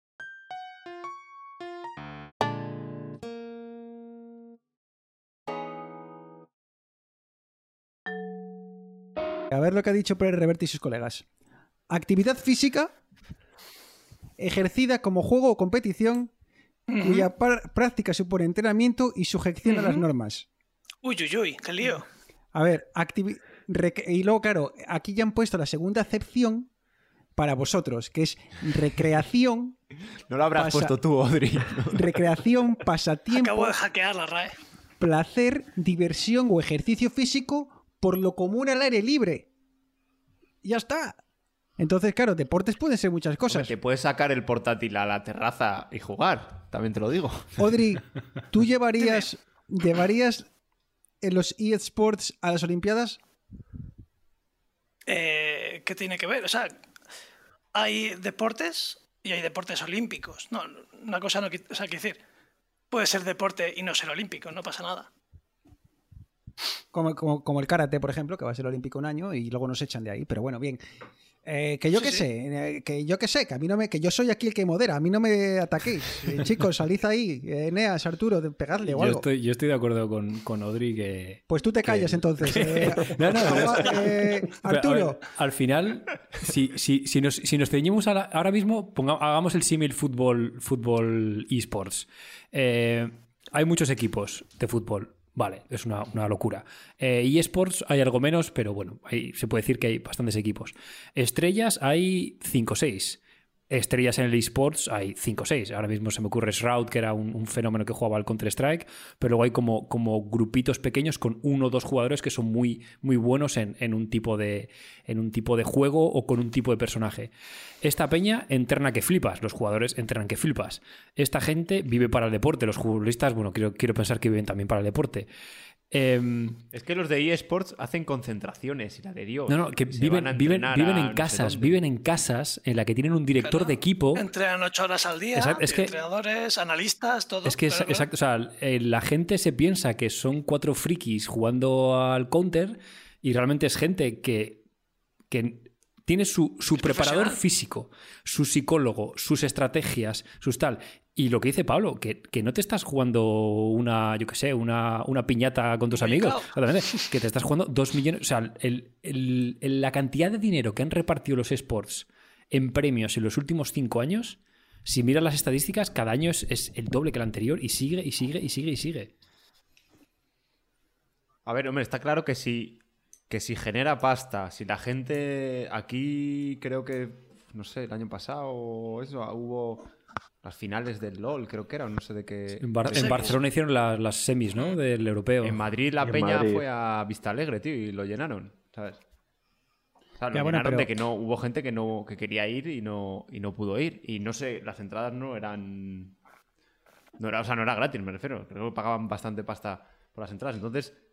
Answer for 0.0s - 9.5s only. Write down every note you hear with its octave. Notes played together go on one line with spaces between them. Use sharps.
G6
F#5
F4
C#6
F4
A#5
D2
A#2 D3 G#3 D4
A#3
E3 B3 D#4 G#4 C#5
F#3 A4
D#4 F4 F#4 D#5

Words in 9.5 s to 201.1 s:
A ver lo que ha dicho Pérez Reverte y sus colegas. Actividad física ejercida como juego o competición cuya práctica supone entrenamiento y sujeción a las normas. Uy, uy, uy, qué lío. A ver, y luego, claro, aquí ya han puesto la segunda acepción para vosotros, que es recreación, No lo habrás puesto tú, Audrey. recreación, pasatiempo, Acabo de hackear la RAE. placer, diversión o ejercicio físico por lo común al aire libre. Ya está. Entonces, claro, deportes pueden ser muchas cosas. Que puedes sacar el portátil a la terraza y jugar, también te lo digo. Audrey, ¿tú llevarías, llevarías en los eSports a las Olimpiadas? Eh, ¿Qué tiene que ver? O sea, hay deportes y hay deportes olímpicos. No, una cosa no. O sea, quiero decir, puede ser deporte y no ser olímpico, no pasa nada. Como, como, como el karate, por ejemplo, que va a ser olímpico un año y luego nos echan de ahí. Pero bueno, bien. Eh, que yo Sí, que sí. sé, eh, que yo que sé, que a mí no me, que yo soy aquí el que modera, a mí no me ataquéis. Eh, chicos, salid ahí, eh, Eneas, Arturo, pegadle o Yo algo. estoy, yo estoy de acuerdo con, con Audrey que. Pues tú te callas que- entonces. eh, No, no, eh, Arturo, ver, al final, si, si, si, nos, si nos ceñimos a la- ahora mismo, ponga- hagamos el símil fútbol, fútbol esports. Eh, hay muchos equipos de fútbol. Vale, es una, una locura. Eh, eSports hay algo menos, pero bueno, hay- se puede decir que hay bastantes equipos. Estrellas hay 5 o 6. Estrellas en el eSports hay 5 o 6. Ahora mismo se me ocurre Shroud, que era un, fenómeno que jugaba al Counter-Strike, pero luego hay como, grupitos pequeños con uno o dos jugadores que son muy, muy buenos en, en un tipo de, en un tipo de juego o con un tipo de personaje. Esta peña entrena que flipas, los jugadores entrenan que flipas. Esta gente vive para el deporte, los futbolistas, bueno, quiero, quiero pensar que viven también para el deporte. Em, Es que los de eSports hacen concentraciones y la de Dios. no, no, que viven, viven, viven en no sé casas, viven en casas en la que tienen un director Claro. de equipo. Entrenan ocho horas al día, Exacto, es que- entrenadores, analistas, todo. Es que es, claro, claro. exacto, o sea, eh, la gente se piensa que son cuatro frikis jugando al counter y realmente es gente que, que tiene su, su preparador físico, su psicólogo, sus estrategias, sus tal. Y lo que dice Pablo, que, que no te estás jugando una, yo qué sé, una, una piñata con tus amigos, que te estás jugando dos millones, o sea, el- el- el- la cantidad de dinero que han repartido los sports en premios en los últimos cinco años, si miras las estadísticas, cada año es, es el doble que el anterior y sigue y sigue y sigue y sigue. A ver, hombre, está claro que si, que si genera pasta, si la gente aquí creo que, no sé, el año pasado o eso, hubo las finales del LOL, creo que era, o no sé de qué. En, Bar- en Barcelona hicieron la- las semis, ¿no? Del europeo. En Madrid la En peña Madrid. fue a Vista Alegre, tío, y lo llenaron, ¿sabes? O sea, lo Ya, bueno, llenaron pero- de que no, hubo gente que no, que quería ir y no, y no pudo ir. Y no sé, las entradas no eran. No era, o sea, no era gratis, me refiero. Creo que pagaban bastante pasta por las entradas. Entonces,